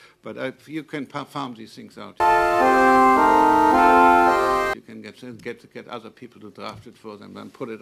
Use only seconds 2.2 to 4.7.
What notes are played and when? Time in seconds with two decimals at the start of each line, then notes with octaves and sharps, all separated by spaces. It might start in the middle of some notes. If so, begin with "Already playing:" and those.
Already playing: F4 A4 D#5 A5
2.60 C4 G4 C5
3.15 A3 D#4 A#4
3.71 C4 F4 A4
4.26 G4 C5 D#5 G5